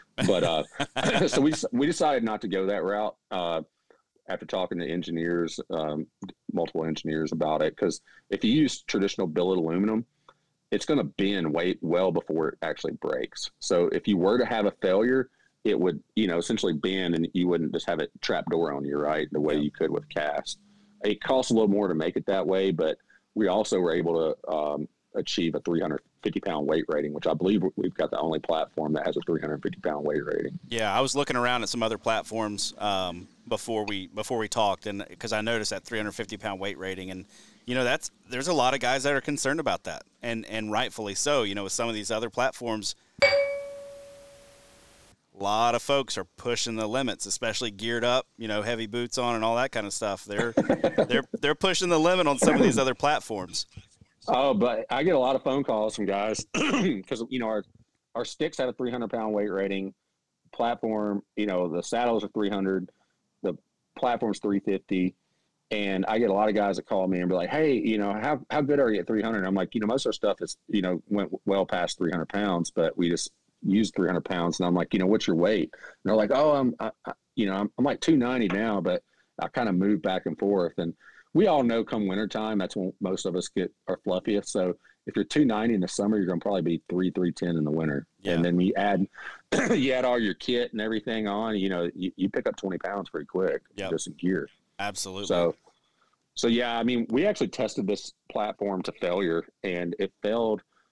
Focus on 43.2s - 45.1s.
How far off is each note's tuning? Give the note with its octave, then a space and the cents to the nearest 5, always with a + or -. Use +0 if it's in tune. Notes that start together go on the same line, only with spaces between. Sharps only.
C#5 +30